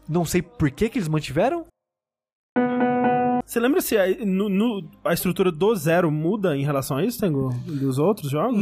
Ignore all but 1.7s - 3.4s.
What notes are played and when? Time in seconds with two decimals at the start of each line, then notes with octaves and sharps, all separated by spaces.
2.56 B3
2.80 B3
3.04 B3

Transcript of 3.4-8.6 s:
Você lembra se a, no- no- a estrutura do zero muda em relação a isso, Tengu? Dos outros jogos?